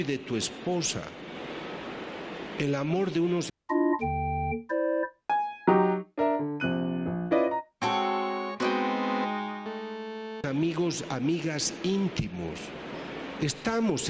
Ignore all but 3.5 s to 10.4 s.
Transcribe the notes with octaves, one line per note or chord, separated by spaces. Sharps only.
D4 E4 F4 D#5
D#2 D3 G5
E4 C5 D5
G#5
F#3 D#4 G4
D4 A#4 E5
D3
A#1 C3 F#6 D#7
A#1
C#4 E4 F4 B4 D5 D#5
D#5 A#5
G#3 C4 F#4 A4 C#5
G#3 B3 C4 D#4 F#4 D#5 G5
A3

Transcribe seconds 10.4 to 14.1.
amigos, amigas íntimos. Estamos